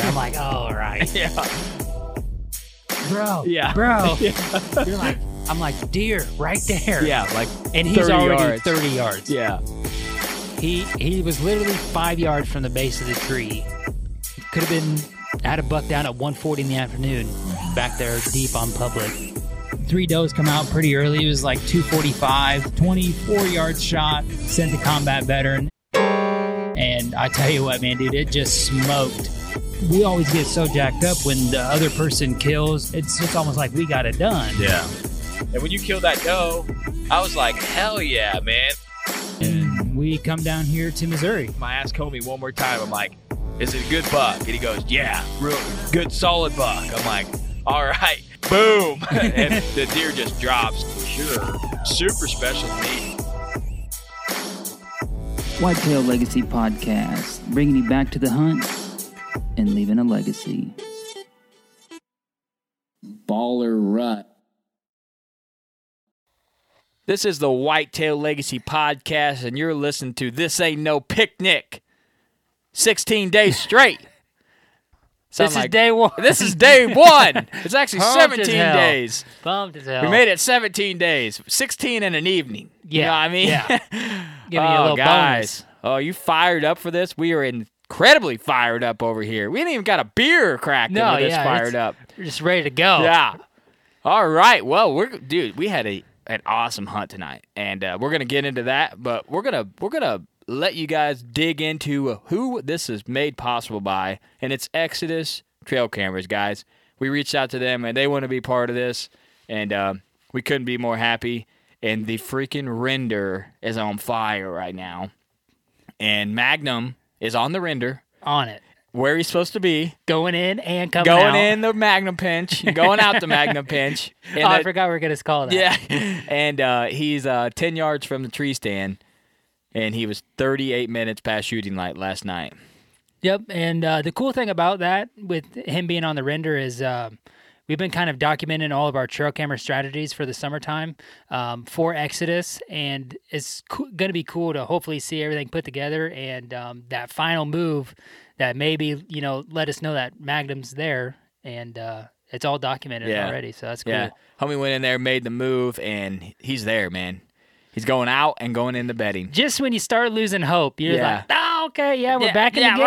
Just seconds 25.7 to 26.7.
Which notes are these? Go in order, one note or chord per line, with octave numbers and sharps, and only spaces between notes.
G3 G#3 A4 A#4 C5 C#5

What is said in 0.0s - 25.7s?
I'm like, oh all right, Yeah. bro, Yeah. bro. You're like, I'm like, deer right there. Yeah. Like, And he's 30 already yards. 30 yards. yeah. He he was literally five yards from the base of the tree. Could have been had a buck down at 1:40 in the afternoon, back there deep on public. three does come out pretty early. It was like 245, 24 yard shot, sent the combat veteran.